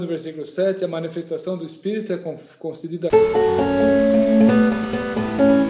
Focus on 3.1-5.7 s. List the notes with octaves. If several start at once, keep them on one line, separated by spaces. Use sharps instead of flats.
F#2 A4
F#4
F#2
C#4
A3
A3
A3
G3 B3
B3
G3
B3
A2 B3
C#4
E3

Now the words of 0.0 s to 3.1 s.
no versículo 7, a manifestação do Espírito é concedida